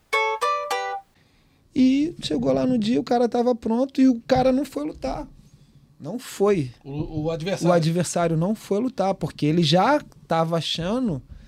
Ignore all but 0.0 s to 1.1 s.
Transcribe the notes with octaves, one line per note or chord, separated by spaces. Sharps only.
A4 C#5
B4 D5
G4 B4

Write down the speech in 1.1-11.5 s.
E chegou lá no dia, o cara tava pronto e o cara não foi lutar. Não foi. O, o, adversário. O adversário não foi lutar, porque ele já estava achando